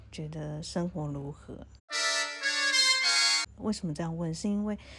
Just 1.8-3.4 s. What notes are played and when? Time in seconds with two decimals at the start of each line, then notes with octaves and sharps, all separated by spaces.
1.91 D4 A4 A#4 D5 E5
2.42 D4 C#5
2.71 C5 C6
3.04 B3 D#4 A#4 F5 G#5 C#6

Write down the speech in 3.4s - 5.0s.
为什么这样问？是因为